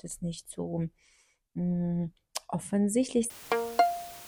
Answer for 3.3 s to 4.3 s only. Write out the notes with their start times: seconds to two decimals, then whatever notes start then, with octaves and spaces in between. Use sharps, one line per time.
3.52 A#3
3.79 F5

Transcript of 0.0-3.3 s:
es nicht so mh, mm, offensichtlich